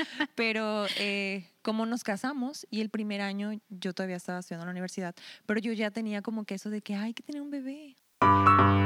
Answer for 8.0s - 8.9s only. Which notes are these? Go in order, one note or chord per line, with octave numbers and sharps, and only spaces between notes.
G2 B5 D6
C#6 E6
G2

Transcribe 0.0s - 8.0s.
pero eh, como nos casamos y el primer año yo todavía estaba estudiando en la universidad, pero yo ya tenía como que eso de que hay que tener un bebé.